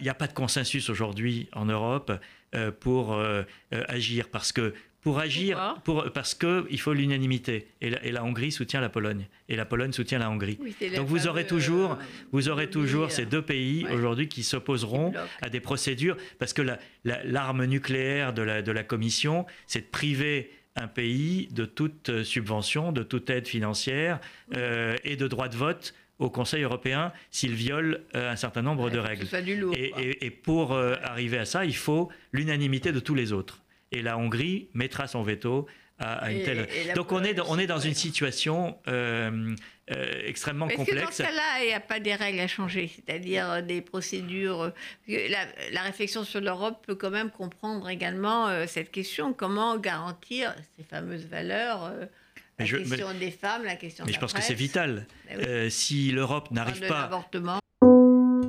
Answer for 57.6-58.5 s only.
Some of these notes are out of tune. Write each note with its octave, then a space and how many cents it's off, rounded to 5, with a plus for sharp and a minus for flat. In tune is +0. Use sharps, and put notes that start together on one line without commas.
B3 +25